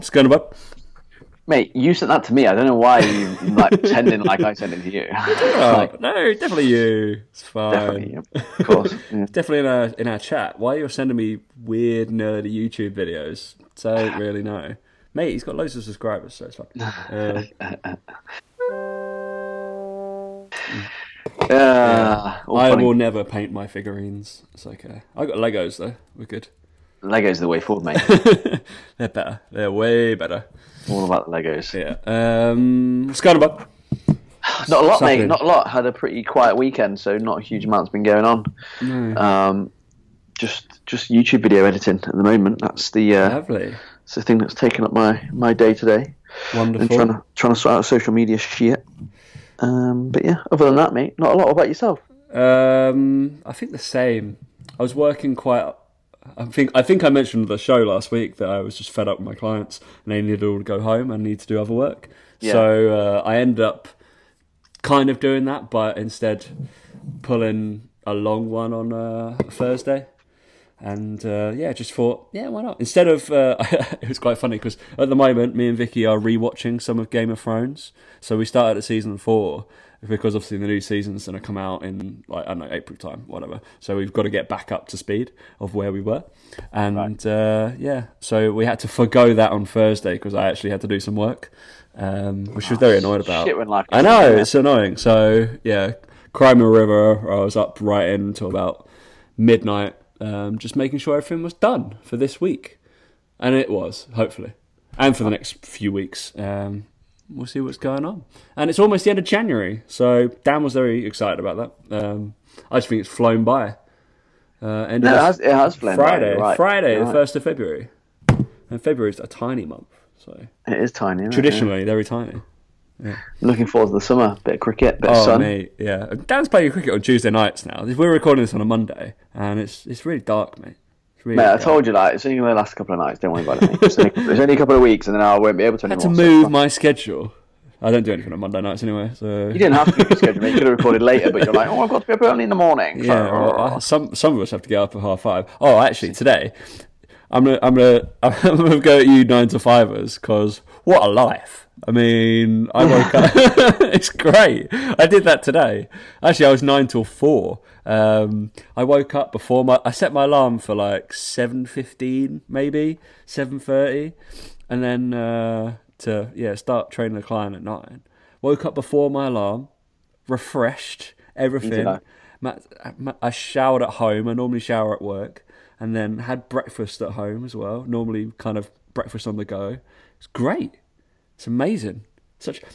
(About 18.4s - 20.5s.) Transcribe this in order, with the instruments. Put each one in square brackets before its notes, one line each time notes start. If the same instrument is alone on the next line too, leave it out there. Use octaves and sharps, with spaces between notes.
[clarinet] B4
[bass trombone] G3 [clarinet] C5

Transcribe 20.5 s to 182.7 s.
Uh, all I funny. will never paint my figurines. It's okay. I got Legos though. We're good. Legos are the way forward, mate. They're better. They're way better. All about the Legos. Yeah. Um, what's going on. Not a lot, mate. Not a lot. Had a pretty quiet weekend, so not a huge amount's been going on. Um, just just YouTube video editing at the moment. That's the uh, Lovely. that's the thing that's taken up my my day today. Wonderful. And trying to trying to sort out social media shit. Um, but yeah, other than that, mate, not a lot. What about yourself? Um, I think the same. I was working quite. I think I think I mentioned the show last week that I was just fed up with my clients and they needed all to go home and need to do other work. Yeah. So uh, I ended up kind of doing that, but instead pulling a long one on uh, Thursday. And uh, yeah, just thought, yeah, why not? Instead of, uh, it was quite funny because at the moment, me and Vicky are rewatching some of Game of Thrones. So we started at season four because obviously the new season's going to come out in like I don't know April time, whatever. So we've got to get back up to speed of where we were, and uh, yeah, so we had to forego that on Thursday because I actually had to do some work, um, which I was very annoyed about. Shit when life I know it's annoying. So yeah, Crimea River. I was up right in until about midnight, um, just making sure everything was done for this week, and it was hopefully, and for the next few weeks. Um, we'll see what's going on, and it's almost the end of January, so Dan was very excited about that. Um, I just think it's flown by. Uh, end No, of it has, it has flown by, Friday, you're right. Friday, You're the first of February, and February is a tiny month, so It is tiny. traditionally very tiny. Yeah. Looking forward to the summer. Bit of cricket, bit of Oh, sun. mate, yeah. Dan's playing cricket on Tuesday nights now. We're recording this on a Monday, and it's it's really dark, mate. It's really Mate, I told you that it's only going to last a couple of nights. Don't worry about it. It's, only, it's only a couple of weeks, and then I won't be able to I had anymore. to move fine. my schedule. I don't do anything on Monday nights anyway, so You didn't have to do your schedule. mate. You could have recorded later, but you're like, oh, I've got to be up early in the morning. Yeah, So- well, oh. I, some some of us have to get up at half five. Oh, actually, today I'm gonna I'm gonna I'm gonna go at you nine to fivers because what a life. I mean, I woke up. it's great. I did that today. Actually, I was nine till four. Um, I woke up before my. I set my alarm for like seven fifteen, maybe seven thirty, and then uh, to yeah start training the client at nine. Woke up before my alarm, refreshed, everything. life. Ma- ma- I showered at home. I normally shower at work, and then had breakfast at home as well. Normally, kind of breakfast on the go. It's great. It's amazing. Such